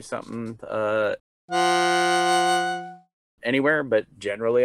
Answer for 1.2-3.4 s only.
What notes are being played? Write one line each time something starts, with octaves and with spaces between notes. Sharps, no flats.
F3 F#5